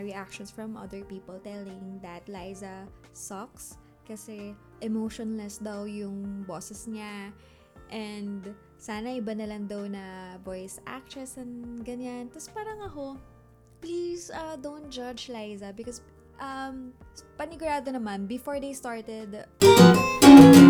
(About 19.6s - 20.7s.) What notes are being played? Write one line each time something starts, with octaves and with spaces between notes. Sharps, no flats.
G4 A#4
F3 G#3 B3 F#4
C5
C#4 D4 F4 F#4 C5 C#5
E3 C#4
C#3 F3 C4 D4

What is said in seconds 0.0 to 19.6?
reactions from other people telling that Liza sucks kasi emotionless daw yung bosses niya and sana iba na lang daw na voice actress and ganyan. Tapos parang ako, please uh, don't judge Liza because um, panigurado naman, before they started